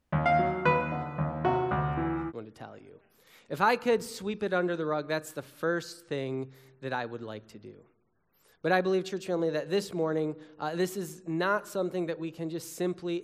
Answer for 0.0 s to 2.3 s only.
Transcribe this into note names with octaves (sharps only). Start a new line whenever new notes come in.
D#2
F5
F#3
D#2 B4
D3
D#2
C3 F#4
D2
E3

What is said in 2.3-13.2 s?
one to tell you. If I could sweep it under the rug, that's the first thing that I would like to do. But I believe, church family, that this morning, uh, this is not something that we can just simply